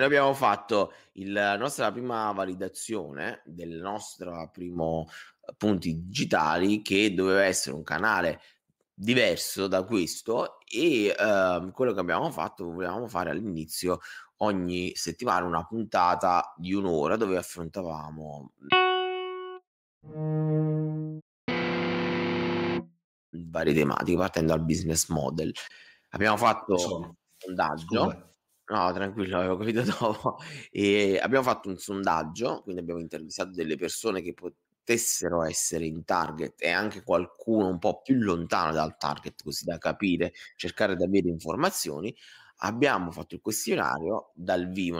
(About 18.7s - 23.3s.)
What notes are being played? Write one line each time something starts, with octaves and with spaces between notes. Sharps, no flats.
F#4
D#3
F3 B3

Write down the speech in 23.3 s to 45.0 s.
varie tematiche partendo dal business model abbiamo fatto sondaggio Scusa. No, tranquillo, avevo capito dopo. E abbiamo fatto un sondaggio, quindi abbiamo intervistato delle persone che potessero essere in target e anche qualcuno un po' più lontano dal target, così da capire, cercare di avere informazioni. Abbiamo fatto il questionario, dal vivo